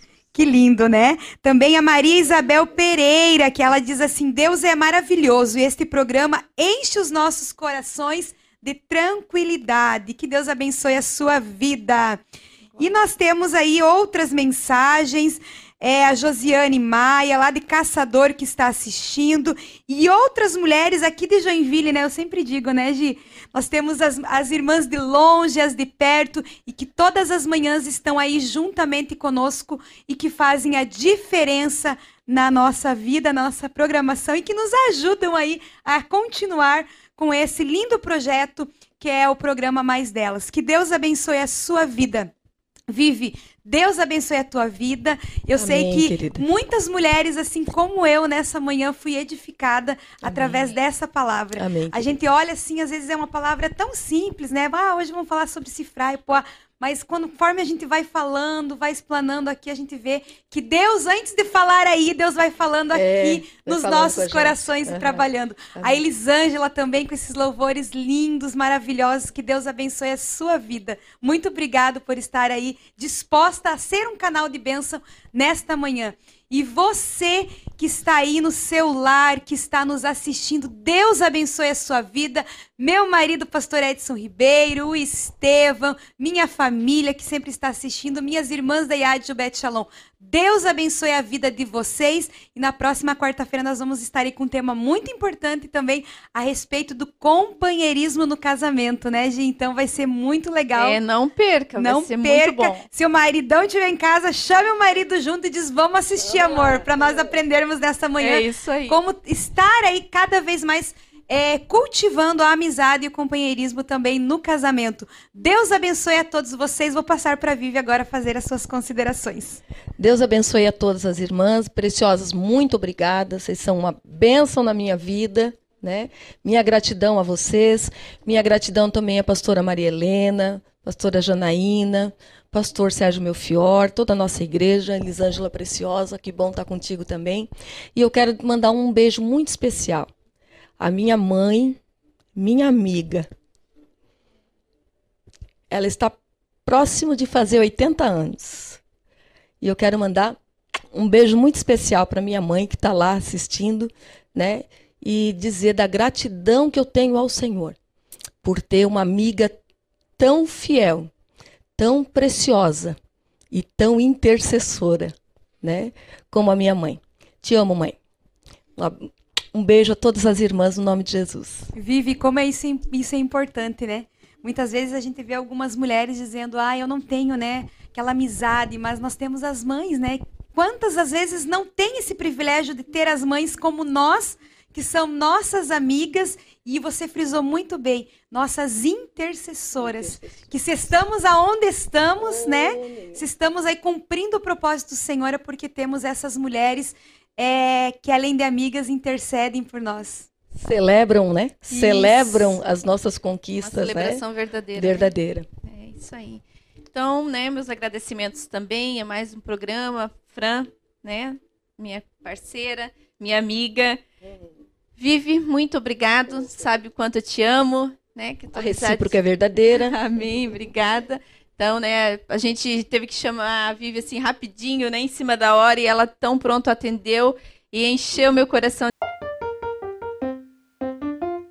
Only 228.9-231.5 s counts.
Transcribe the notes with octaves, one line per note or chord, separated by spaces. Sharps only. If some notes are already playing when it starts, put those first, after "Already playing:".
F5
D5
A#4
A#4
G4
A#4
C4
C4
D4
F4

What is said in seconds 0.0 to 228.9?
Que lindo, né? Também a Maria Isabel Pereira, que ela diz assim: Deus é maravilhoso e este programa enche os nossos corações de tranquilidade. Que Deus abençoe a sua vida. E nós temos aí outras mensagens é a Josiane Maia, lá de Caçador, que está assistindo, e outras mulheres aqui de Joinville, né? Eu sempre digo, né, Gi? Nós temos as, as irmãs de longe, as de perto, e que todas as manhãs estão aí juntamente conosco e que fazem a diferença na nossa vida, na nossa programação e que nos ajudam aí a continuar com esse lindo projeto que é o programa Mais Delas. Que Deus abençoe a sua vida. Vive, Deus abençoe a tua vida. Eu Amém, sei que querida. muitas mulheres, assim como eu, nessa manhã fui edificada Amém. através dessa palavra. Amém, a gente olha assim, às vezes é uma palavra tão simples, né? Ah, hoje vamos falar sobre cifrar e pô, mas conforme a gente vai falando, vai explanando aqui, a gente vê que Deus, antes de falar aí, Deus vai falando é, aqui é, nos nossos corações uhum. e trabalhando. Uhum. A Elisângela também com esses louvores lindos, maravilhosos. Que Deus abençoe a sua vida. Muito obrigado por estar aí disposta a ser um canal de bênção nesta manhã. E você que está aí no seu lar, que está nos assistindo, Deus abençoe a sua vida. Meu marido, pastor Edson Ribeiro, o minha família que sempre está assistindo, minhas irmãs da IAD Jubete Shalom. Deus abençoe a vida de vocês. E na próxima quarta-feira nós vamos estar aí com um tema muito importante também a respeito do companheirismo no casamento, né, Gi? Então vai ser muito legal. É, não perca, não perca. Se o maridão estiver em casa, chame o marido junto e diz: "Vamos assistir, amor", para nós aprendermos nessa manhã é isso aí. como estar aí cada vez mais é, cultivando a amizade e o companheirismo também no casamento. Deus abençoe a todos vocês. Vou passar para a Vivi agora fazer as suas considerações. Deus abençoe a todas as irmãs preciosas. Muito obrigada. Vocês são uma bênção na minha vida. Né? Minha gratidão a vocês, minha gratidão também à pastora Maria Helena, pastora Janaína, pastor Sérgio Melfior, toda a nossa igreja, Elisângela Preciosa, que bom estar contigo também. E eu quero mandar um beijo muito especial a minha mãe, minha amiga, ela está próximo de fazer 80 anos. E eu quero mandar um beijo muito especial para minha mãe que está lá assistindo, né? E dizer da gratidão que eu tenho ao Senhor por ter uma amiga tão fiel, tão preciosa e tão intercessora, né? Como a minha mãe. Te amo, mãe. Um beijo a todas as irmãs no nome de Jesus. Vive, como é isso, isso é importante, né? Muitas vezes a gente vê algumas mulheres dizendo, ah, eu não tenho, né, aquela amizade, mas nós temos as mães, né? Quantas às vezes não tem esse privilégio de ter as mães como nós, que são nossas amigas, e você frisou muito bem, nossas intercessoras, que se estamos aonde estamos, né? Se estamos aí cumprindo o propósito do Senhor, é porque temos essas mulheres é, que além de amigas intercedem por nós. Celebram, né? Isso. Celebram as nossas conquistas, Uma celebração né? verdadeira. Verdadeira. Né? É isso aí. Então, né, meus agradecimentos também é mais um programa, Fran, né, minha parceira, minha amiga. Vive, muito obrigado. Sabe o quanto eu te amo, né? Que a recíproca é verdadeira. Amém, obrigada. Então, né, a gente teve que chamar a Vivi assim rapidinho, né, em cima da hora, e ela tão pronto atendeu e encheu meu coração